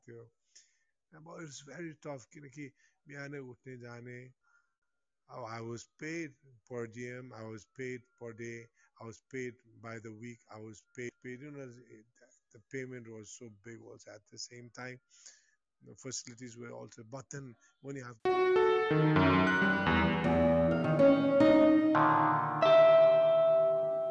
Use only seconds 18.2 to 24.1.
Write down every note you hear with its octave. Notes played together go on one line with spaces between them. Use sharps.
F#4
A4
D#3
F#2
F#6
G3
E2
E2
F5
D#3
C#4
D#4
A#2 D3 D#3
G4 E5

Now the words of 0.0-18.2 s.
थियो अब इट्स भेरी टफ किनकि बिहानै उठ्ने जाने Oh, I was paid per diem. I was paid per day. I was paid by the week. I was paid. paid. You know, the payment was so big. Also at the same time, the facilities were also. But then when you have